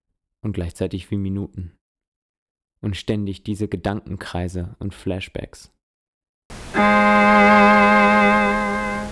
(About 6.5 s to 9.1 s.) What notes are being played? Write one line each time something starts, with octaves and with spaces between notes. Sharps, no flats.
G#3 C5